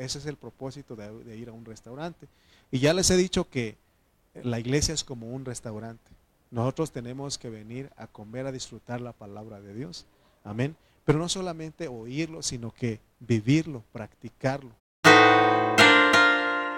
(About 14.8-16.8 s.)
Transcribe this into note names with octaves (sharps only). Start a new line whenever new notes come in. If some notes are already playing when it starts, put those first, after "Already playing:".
A2 D#4 F#4 B4 C5
D4 F4 A#4 C5
F4 A#4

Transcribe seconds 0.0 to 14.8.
Ese es el propósito de, ir a un restaurante. Y ya les he dicho que la iglesia es como un restaurante. Nosotros tenemos que venir a comer, a disfrutar la palabra de Dios. Amén. Pero no solamente oírlo, sino que vivirlo, practicarlo.